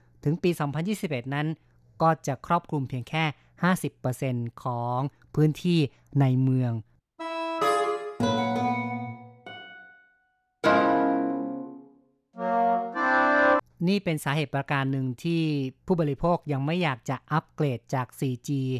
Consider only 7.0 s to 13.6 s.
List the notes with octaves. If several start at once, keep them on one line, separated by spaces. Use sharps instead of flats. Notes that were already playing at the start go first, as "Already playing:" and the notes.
E4 E5 E6
F4 G#4 D5
A#2 F#3 A#3 B4
F#5
B3
F#5
C#3 F3 G#3 B3 E4 A#4
F#3 A#3
C4 D4 E4 C5 D5